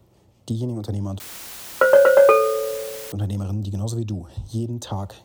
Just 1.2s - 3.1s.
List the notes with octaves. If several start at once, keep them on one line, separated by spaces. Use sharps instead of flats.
C5
C#5
C5
C#5
A4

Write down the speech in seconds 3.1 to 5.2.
Unternehmerinnen, die genauso wie du jeden Tag